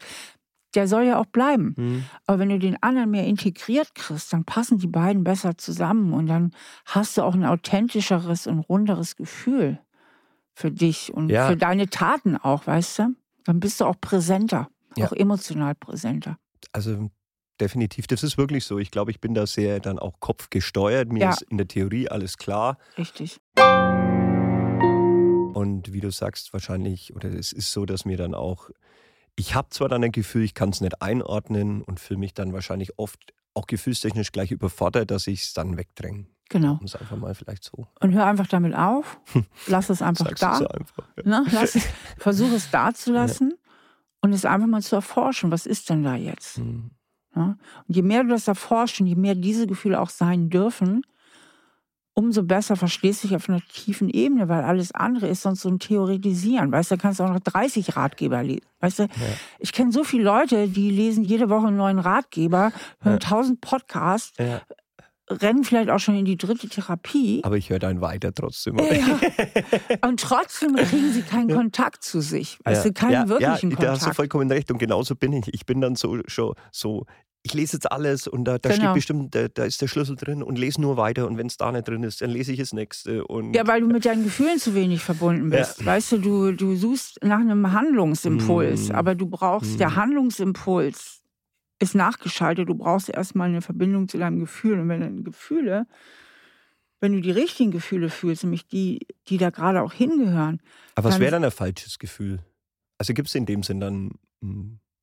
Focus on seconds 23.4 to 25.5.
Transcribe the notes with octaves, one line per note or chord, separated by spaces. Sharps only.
F#2 A#2 C5 G5 D6
F4 A#5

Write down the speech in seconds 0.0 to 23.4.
Sein, ja der soll ja auch bleiben. Mhm. Aber wenn du den anderen mehr integriert kriegst, dann passen die beiden besser zusammen und dann hast du auch ein authentischeres und runderes Gefühl für dich und ja. für deine Taten auch, weißt du? Dann bist du auch präsenter, ja. auch emotional präsenter. Also definitiv, das ist wirklich so. Ich glaube, ich bin da sehr dann auch kopfgesteuert. Mir ja. ist in der Theorie alles klar. Richtig.